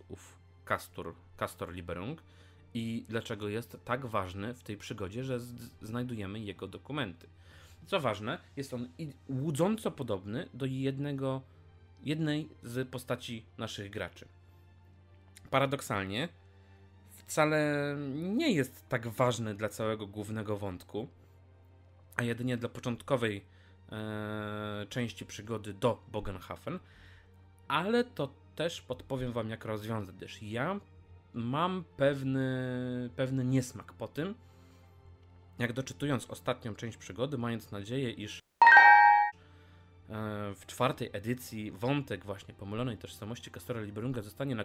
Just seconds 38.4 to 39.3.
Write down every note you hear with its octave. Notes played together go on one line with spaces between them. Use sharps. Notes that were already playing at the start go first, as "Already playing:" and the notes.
A#5
A#6
G6
G#5